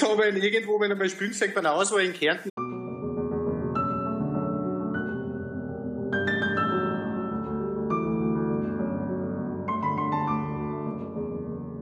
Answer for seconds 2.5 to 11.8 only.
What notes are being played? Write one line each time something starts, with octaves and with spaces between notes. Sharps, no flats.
B2 D6
F#3
F#1
E2
E2
E2
F#1
B2
F#2 E6
F#2
A3
D3
F#2
D3
F#3
A3
E1 F#6
C3
E1
E1
E1
E1
E1
C3
G2 G6
A1 A6
G2 G6
A1 E6
F#3
A1
A1
F#3
D2
D2
G3
D2
E3 D6
D2
D2
D2
G1
G1
F#2
G1
F#3
G1
G1
G1
A3 C6
D3 B5
D3 C6
D3 A5
D2 D6
D2
D2
A3
F#1
F#1
E2
F#1
F#1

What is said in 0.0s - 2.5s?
habe ich ihn irgendwo, wenn er bei Spielzeug bei einer Auswahl in Kärnten,